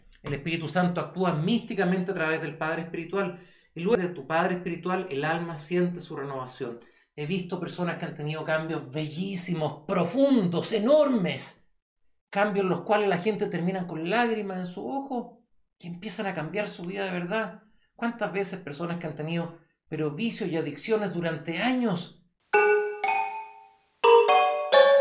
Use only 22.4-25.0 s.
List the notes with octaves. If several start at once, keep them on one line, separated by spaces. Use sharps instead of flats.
G#4 G#5 F#6
G5 A5
G#4 A#4 A#5 B5 D6
D5 F#5 C#6 D#7
C5 C#5 D#5 G#5 C#6 A6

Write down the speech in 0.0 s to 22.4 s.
El Espíritu Santo actúa místicamente a través del Padre Espiritual y luego de tu Padre Espiritual el alma siente su renovación. He visto personas que han tenido cambios bellísimos, profundos, enormes, cambios en los cuales la gente termina con lágrimas en su ojo y empiezan a cambiar su vida de verdad. ¿Cuántas veces personas que han tenido pero vicios y adicciones durante años